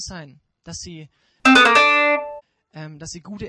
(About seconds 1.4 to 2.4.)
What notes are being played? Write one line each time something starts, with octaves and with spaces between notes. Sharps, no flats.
C4
B3
A#3
D4